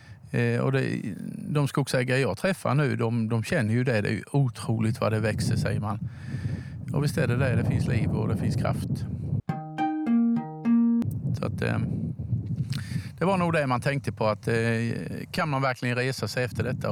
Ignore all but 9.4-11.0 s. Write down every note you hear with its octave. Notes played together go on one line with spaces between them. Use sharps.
D#3
D#4 G5
A#3
D#3
A#3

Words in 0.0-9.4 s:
Eh, och det, de skogsägare jag träffar nu, de, de känner ju det. Det är otroligt vad det växer, säger man. Och visst är det det. Det finns liv och det finns kraft.